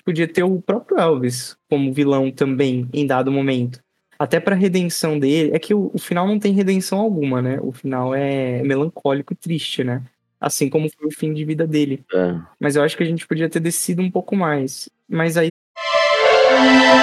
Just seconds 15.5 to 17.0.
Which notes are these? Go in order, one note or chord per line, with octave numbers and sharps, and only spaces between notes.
D5 E5 C6
A4 C5 C#5 F5 F#5
C4 E5 A5 B5 G6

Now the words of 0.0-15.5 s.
podia ter o próprio Elvis como vilão também, em dado momento. Até pra redenção dele. É que o, o final não tem redenção alguma, né? O final é melancólico e triste, né? Assim como foi o fim de vida dele. É. Mas eu acho que a gente podia ter descido um pouco mais. Mas aí